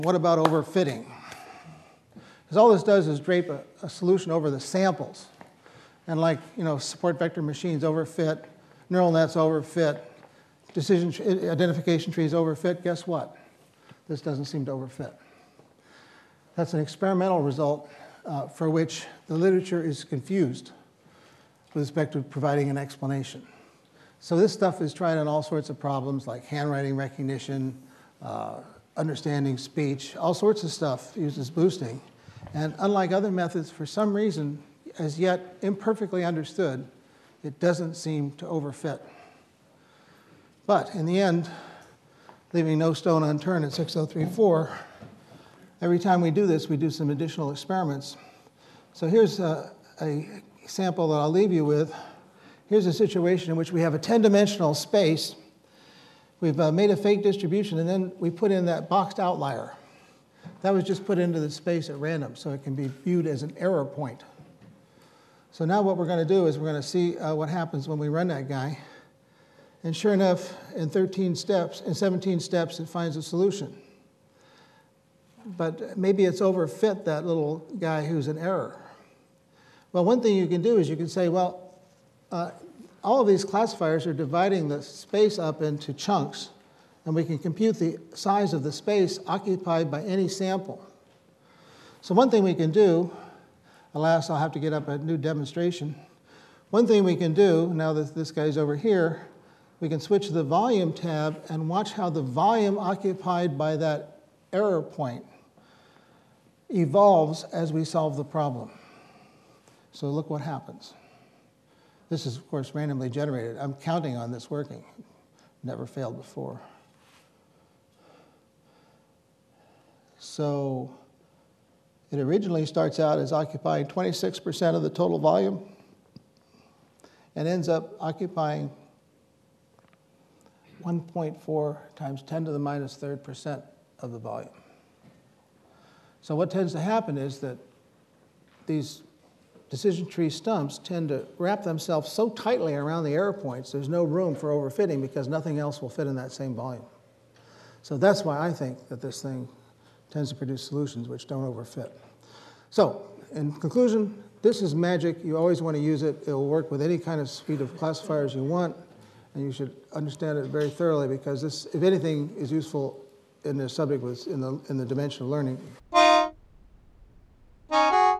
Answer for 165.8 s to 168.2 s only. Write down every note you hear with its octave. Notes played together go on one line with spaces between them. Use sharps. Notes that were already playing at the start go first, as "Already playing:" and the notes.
D#4 F4
C#4 D#4
F#4 G#4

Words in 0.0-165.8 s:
What about overfitting? Because all this does is drape a, a solution over the samples. And like, you know, support vector machines overfit, neural nets overfit, decision identification trees overfit, guess what? this doesn't seem to overfit. That's an experimental result uh, for which the literature is confused with respect to providing an explanation. So this stuff is tried on all sorts of problems like handwriting recognition, uh, understanding speech, all sorts of stuff uses boosting. And unlike other methods, for some reason, as yet imperfectly understood, it doesn't seem to overfit. But in the end, leaving no stone unturned at 6034. Every time we do this, we do some additional experiments. So here's a, a sample that I'll leave you with. Here's a situation in which we have a 10 dimensional space. We've uh, made a fake distribution, and then we put in that boxed outlier. That was just put into the space at random, so it can be viewed as an error point. So now what we're going to do is we're going to see uh, what happens when we run that guy. And sure enough, in 13 steps, in 17 steps, it finds a solution. But maybe it's overfit that little guy who's in error. Well, one thing you can do is you can say, well, uh, all of these classifiers are dividing the space up into chunks and we can compute the size of the space occupied by any sample. So, one thing we can do, alas, I'll have to get up a new demonstration. One thing we can do, now that this guy's over here, we can switch the volume tab and watch how the volume occupied by that error point evolves as we solve the problem. So look what happens. This is, of course, randomly generated. I'm counting on this working. Never failed before. So it originally starts out as occupying 26% of the total volume and ends up occupying 1.4 times 10 to the minus third percent of the volume. So what tends to happen is that these decision tree stumps tend to wrap themselves so tightly around the error points, there's no room for overfitting because nothing else will fit in that same volume. So that's why I think that this thing tends to produce solutions which don't overfit. So, in conclusion, this is magic. You always want to use it. It will work with any kind of suite of classifiers you want, and you should understand it very thoroughly because this, if anything is useful in the subject was in the, in the dimension of learning,